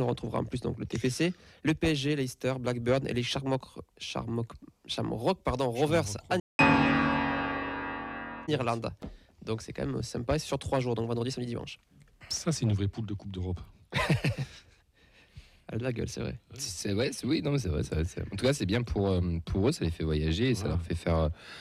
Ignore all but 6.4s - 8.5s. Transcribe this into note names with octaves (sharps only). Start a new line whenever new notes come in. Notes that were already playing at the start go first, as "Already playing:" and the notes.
G1 D#2 C#4 A5 D#7